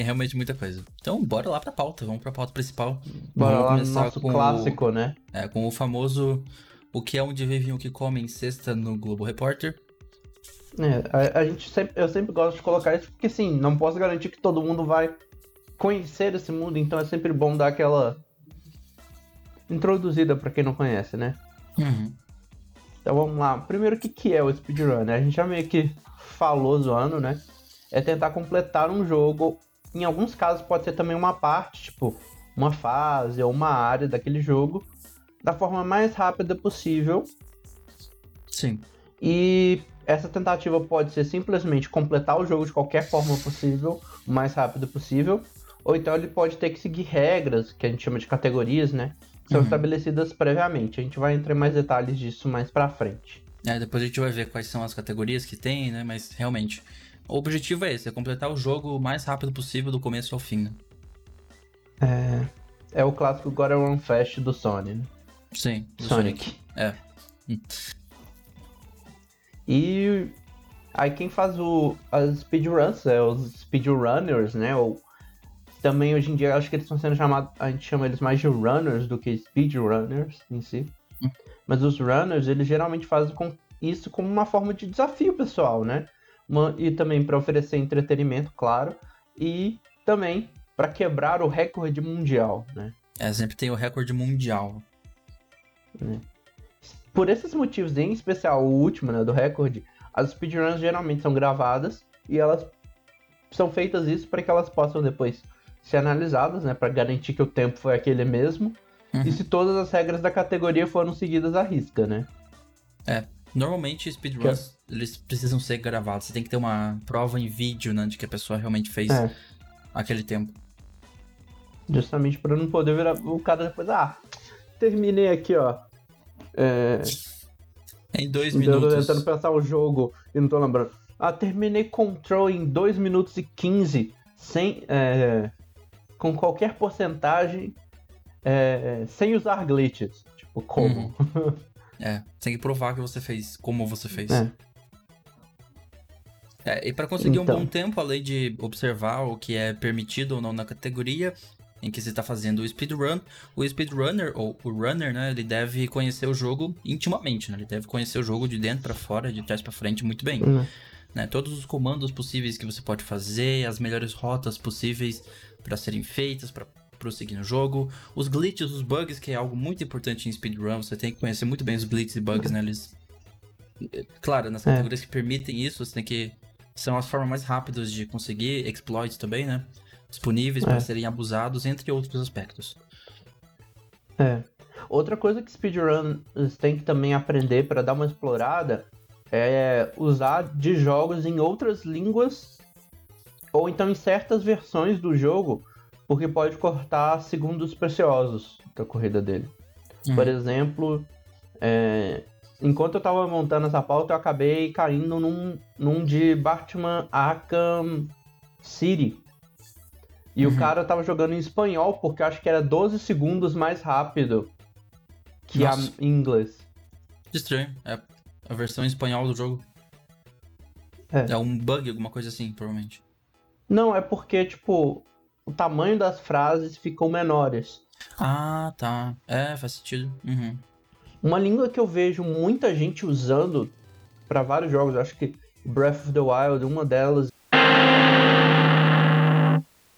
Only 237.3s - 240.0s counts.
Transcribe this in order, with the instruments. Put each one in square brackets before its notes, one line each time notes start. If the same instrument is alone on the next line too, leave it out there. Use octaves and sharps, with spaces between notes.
[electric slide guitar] D#3 C4 C#4 A4 A#4 C5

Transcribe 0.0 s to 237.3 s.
realmente muita coisa. Então, bora lá pra pauta, vamos pra pauta principal. Bora vamos lá no nosso clássico, o, né? É, com o famoso o que é onde vivem o que comem sexta no Globo Repórter. É, a, a, gente sempre, eu sempre gosto de colocar isso porque sim, não posso garantir que todo mundo vai conhecer esse mundo, então é sempre bom dar aquela introduzida para quem não conhece, né? Uhum. Então vamos lá. Primeiro, o que, que é o speedrun? Né? A gente já meio que falou zoando, né? É tentar completar um jogo. Em alguns casos pode ser também uma parte, tipo, uma fase ou uma área daquele jogo da forma mais rápida possível. Sim. E essa tentativa pode ser simplesmente completar o jogo de qualquer forma possível, o mais rápido possível, ou então ele pode ter que seguir regras, que a gente chama de categorias, né? Que são uhum. estabelecidas previamente. A gente vai entrar em mais detalhes disso mais pra frente. É, depois a gente vai ver quais são as categorias que tem, né? Mas realmente, o objetivo é esse, é completar o jogo o mais rápido possível do começo ao fim, né? É, é o clássico God Run Fast do Sony, né? Sim, Sonic. Sonic. É. E aí quem faz o, as speedruns, é os speedrunners, né? Ou também hoje em dia acho que eles estão sendo chamados, a gente chama eles mais de runners do que speedrunners em si. Hum. Mas os runners, eles geralmente fazem com isso como uma forma de desafio pessoal, né? Uma, e também para oferecer entretenimento, claro, e também para quebrar o recorde mundial, né? É, sempre tem o recorde mundial. Né? Por esses motivos, em especial o último, né, do recorde, as speedruns geralmente são gravadas e elas são feitas isso para que elas possam depois ser analisadas, né, para garantir que o tempo foi aquele mesmo uhum. e se todas as regras da categoria foram seguidas à risca, né? É, normalmente speedruns que... eles precisam ser gravados. Você tem que ter uma prova em vídeo, né, de que a pessoa realmente fez é. aquele tempo. Justamente para não poder virar o cara depois, ah, terminei aqui, ó. É... Em dois minutos. Eu tô tentando pensar o jogo e não tô lembrando. Ah, terminei Control em 2 minutos e 15, sem, é, com qualquer porcentagem, é, sem usar glitches. Tipo, como? Uhum. é, tem que provar que você fez, como você fez. É. É, e para conseguir então. um bom tempo, além de observar o que é permitido ou não na categoria, em que você está fazendo o speedrun, o speedrunner, ou o runner, né, ele deve conhecer o jogo intimamente, né? Ele deve conhecer o jogo de dentro para fora, de trás para frente muito bem. Uhum. Né, todos os comandos possíveis que você pode fazer, as melhores rotas possíveis para serem feitas, para prosseguir no jogo, os glitches, os bugs, que é algo muito importante em speedrun, você tem que conhecer muito bem os glitches e bugs, né? Eles. Claro, nas é. categorias é. que permitem isso, você tem que. São as formas mais rápidas de conseguir exploits também, né? Disponíveis é. para serem abusados, entre outros aspectos. É. Outra coisa que speedrunners têm que também aprender para dar uma explorada é usar de jogos em outras línguas ou então em certas versões do jogo, porque pode cortar segundos preciosos da corrida dele. Uhum. Por exemplo, é, enquanto eu estava montando essa pauta, eu acabei caindo num, num de Batman Arkham City, e uhum. o cara tava jogando em espanhol, porque acho que era 12 segundos mais rápido que Nossa. a em inglês. Estranho. É a versão em espanhol do jogo. É. é um bug, alguma coisa assim, provavelmente. Não, é porque, tipo, o tamanho das frases ficam menores. Ah, tá. É, faz sentido. Uhum. Uma língua que eu vejo muita gente usando para vários jogos, acho que Breath of the Wild, uma delas